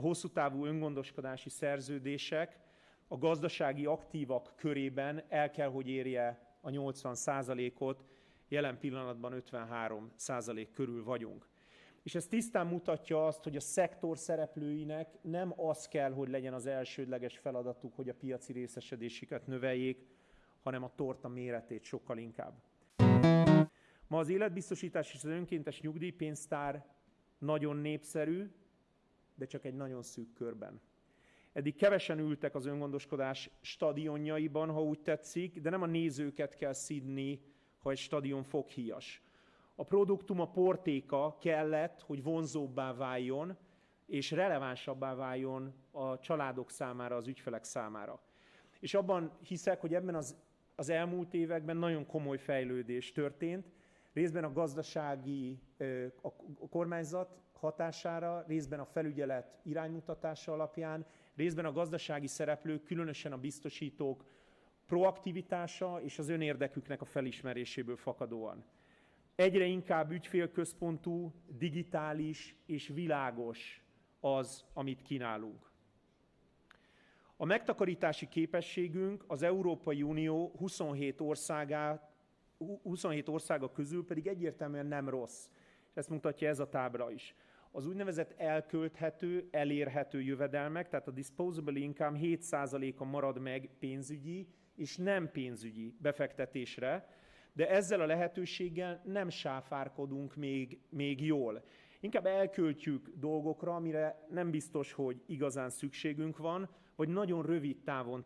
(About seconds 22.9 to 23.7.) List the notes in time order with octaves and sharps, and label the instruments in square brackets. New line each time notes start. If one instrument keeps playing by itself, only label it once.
[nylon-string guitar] G#2 B2 F#3 B3
E3 E4
D#3 F#3 D#4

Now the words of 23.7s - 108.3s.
Ma az életbiztosítás és az önkéntes nyugdíjpénztár nagyon népszerű, de csak egy nagyon szűk körben. Eddig kevesen ültek az öngondoskodás stadionjaiban, ha úgy tetszik, de nem a nézőket kell szidni, ha egy stadion foghíjas. A produktum, a portéka kellett, hogy vonzóbbá váljon, és relevánsabbá váljon a családok számára, az ügyfelek számára. És abban hiszek, hogy ebben az, az elmúlt években nagyon komoly fejlődés történt, részben a gazdasági a kormányzat hatására, részben a felügyelet iránymutatása alapján, részben a gazdasági szereplők, különösen a biztosítók proaktivitása és az önérdeküknek a felismeréséből fakadóan. Egyre inkább ügyfélközpontú, digitális és világos az, amit kínálunk. A megtakarítási képességünk az Európai Unió 27 országát 27 országa közül pedig egyértelműen nem rossz. És ezt mutatja ez a tábla is. Az úgynevezett elkölthető, elérhető jövedelmek, tehát a disposable income 7%-a marad meg pénzügyi és nem pénzügyi befektetésre, de ezzel a lehetőséggel nem sáfárkodunk még, még jól. Inkább elköltjük dolgokra, amire nem biztos, hogy igazán szükségünk van, vagy nagyon rövid távon